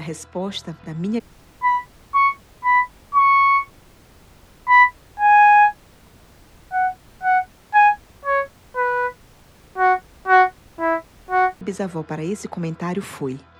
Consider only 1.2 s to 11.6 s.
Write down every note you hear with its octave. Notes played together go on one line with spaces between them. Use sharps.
B5
C#6
B5
C#6
B5
G#5
F#5
F#5
G#5
C#5
B4
F#4
F#4
E4
F#4